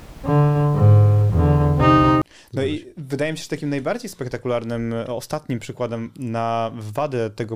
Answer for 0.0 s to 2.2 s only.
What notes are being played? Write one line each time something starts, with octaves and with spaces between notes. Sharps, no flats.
D3
G#2
E2 D3
C3 D#4